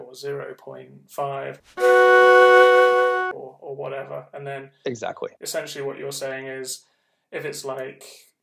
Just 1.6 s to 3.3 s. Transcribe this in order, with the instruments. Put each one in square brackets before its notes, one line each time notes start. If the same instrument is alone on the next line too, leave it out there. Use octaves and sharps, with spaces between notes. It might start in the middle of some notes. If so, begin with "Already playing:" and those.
[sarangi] F#4 [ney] B4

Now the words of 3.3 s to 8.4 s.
or, or whatever. And then, exactly. Essentially, what you're saying is if it's like